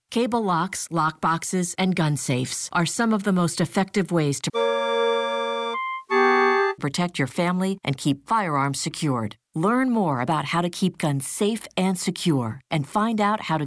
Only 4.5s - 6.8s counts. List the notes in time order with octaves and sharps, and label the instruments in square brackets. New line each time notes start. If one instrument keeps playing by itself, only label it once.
[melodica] A#3 D6 [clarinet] A#4 [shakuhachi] C#5
[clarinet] C6
[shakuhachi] B3 [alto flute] G4 [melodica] G#4 A5 [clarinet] C#6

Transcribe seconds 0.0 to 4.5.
Cable locks, lock boxes, and gun safes are some of the most effective ways to